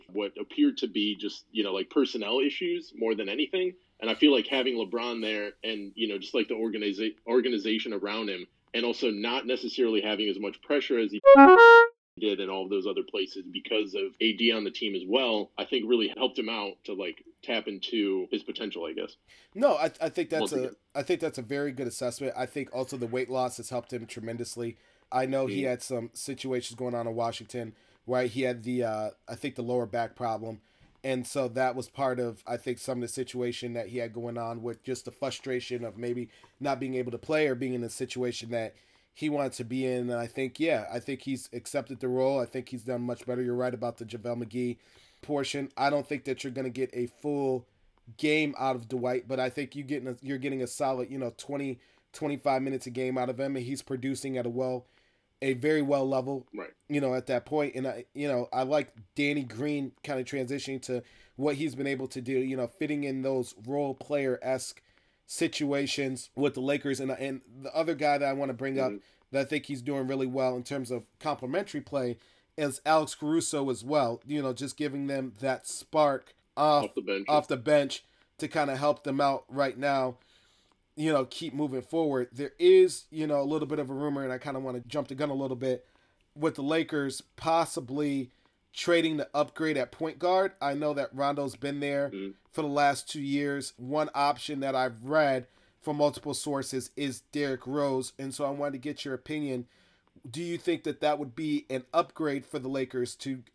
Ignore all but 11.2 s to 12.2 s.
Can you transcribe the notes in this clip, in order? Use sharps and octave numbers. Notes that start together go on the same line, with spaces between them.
C#5
C#4
F#4
A#4